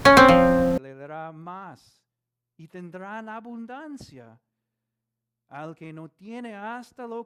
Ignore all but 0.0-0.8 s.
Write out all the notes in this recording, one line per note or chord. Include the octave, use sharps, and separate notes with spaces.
C#4
C4
F3